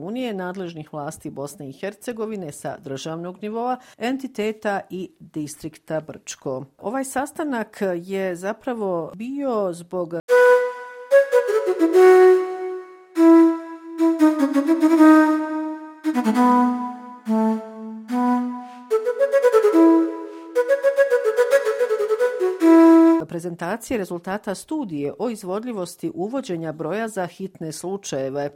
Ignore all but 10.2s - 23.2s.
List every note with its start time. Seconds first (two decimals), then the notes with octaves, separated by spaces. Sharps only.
10.29 B4
11.11 C#5
11.32 B4
11.48 G#4
11.53 A4
11.66 F#4
11.80 E4
11.93 F#4
13.17 E4
13.99 E4
14.19 D#4
14.39 C#4
14.54 C#4
14.67 E4
14.81 D#4
14.89 E4
14.97 D#4
16.04 D#4
16.14 B3
16.24 A3
16.35 B3
17.27 A3
18.09 B3
18.91 A4
19.05 B4
19.19 C#5
19.32 C#5
19.43 B4
19.53 A4
19.63 G#4
19.73 E4
20.56 B4
20.69 C#5
20.83 C#5
20.97 C#5
21.11 B4
21.24 A4
21.37 B4
21.51 C#5
21.65 A4
21.79 B4
21.89 A4
21.99 G#4
22.09 A4
22.19 B4
22.40 F#4
22.61 E4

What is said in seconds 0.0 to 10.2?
unije, nadležnih vlasti Bosne i Hercegovine sa državnog nivoa, entiteta i distrikta Brčko. Ovaj sastanak je zapravo bio zbog